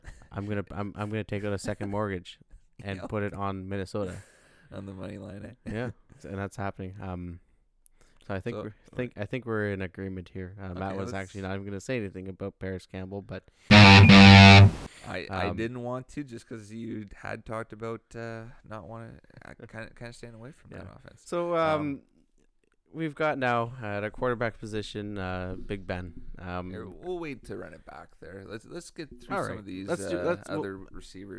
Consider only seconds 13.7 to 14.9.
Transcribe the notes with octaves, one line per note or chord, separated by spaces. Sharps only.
G#2
G2
G2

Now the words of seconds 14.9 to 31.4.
I, I Um, didn't want to just because you had talked about uh, not want to kind of kind of staying away from that offense. so um, Um, we've got now at our quarterback position, uh, Big Ben. Um, Here, we'll wait to run it back there. Let's let's get through some right. of these Let's do- uh, let's- we'll- other receivers.